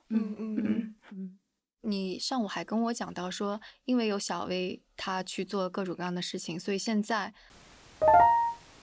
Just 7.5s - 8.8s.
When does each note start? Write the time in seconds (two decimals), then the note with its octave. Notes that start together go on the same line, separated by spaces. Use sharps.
8.02 D#5
8.08 A5
8.14 F5
8.20 A#5